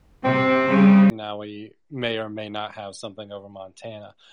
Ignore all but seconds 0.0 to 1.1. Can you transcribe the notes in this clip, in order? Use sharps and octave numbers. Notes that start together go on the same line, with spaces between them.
C3 C4
C#3 G3